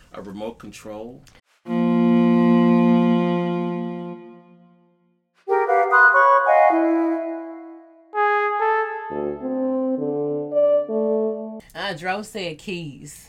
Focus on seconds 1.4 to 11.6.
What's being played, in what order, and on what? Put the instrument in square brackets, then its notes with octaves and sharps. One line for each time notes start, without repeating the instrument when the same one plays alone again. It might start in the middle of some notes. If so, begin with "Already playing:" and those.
[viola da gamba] F3 [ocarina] A#3
[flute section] G4 G#4 A#4 G5
G4 B4 F5 F#5
B5 C6 D#6 F#6
C#5 B5 C#6
D#5 F5 F#5 G#5
E4
[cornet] G#4
A4
[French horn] D2
C4
D3
D5
A3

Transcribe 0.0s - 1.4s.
A remote control,